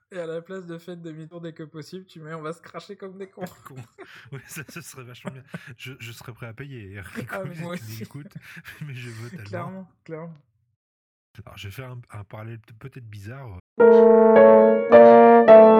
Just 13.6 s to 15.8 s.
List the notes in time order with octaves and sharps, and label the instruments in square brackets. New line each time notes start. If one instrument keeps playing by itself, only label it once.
[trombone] A3 [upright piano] A#4
[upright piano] C#5
[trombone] A#3 [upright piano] D5
[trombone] A3 [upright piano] E5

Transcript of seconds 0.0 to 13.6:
Et à la place de faites demi-tour dès que possible, tu mets on va se cracher comme des cons. Con. Oui, ça, ce serait vachement bien. Je, je serais prêt à payer. Enrico, Ah, mais moi aussi. m'écoutes, mais je veux tellement. clairement, clairement. Alors, je vais faire un, un parallèle peut- peut-être bizarre.